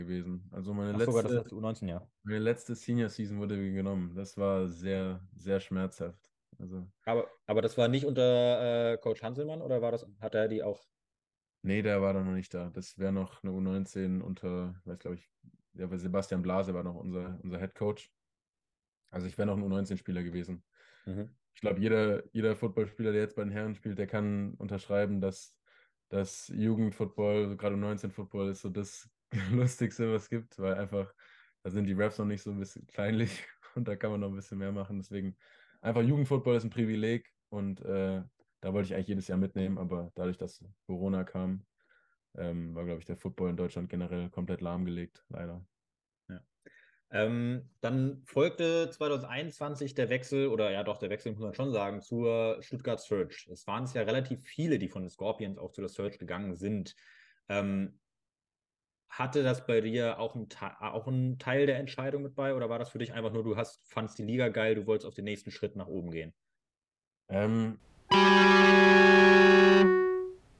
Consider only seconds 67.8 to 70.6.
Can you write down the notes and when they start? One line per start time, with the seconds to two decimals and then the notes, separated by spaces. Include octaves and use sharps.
68.12 G3 F#4 G#5 B5